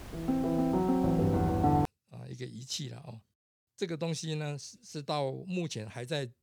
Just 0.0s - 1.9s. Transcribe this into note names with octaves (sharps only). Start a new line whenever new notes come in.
E3
C4
E3
C4
F#3
C4
A1
G2
E2
E2
D3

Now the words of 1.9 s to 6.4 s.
啊一个仪器了哦。这个东西呢是是到目前还在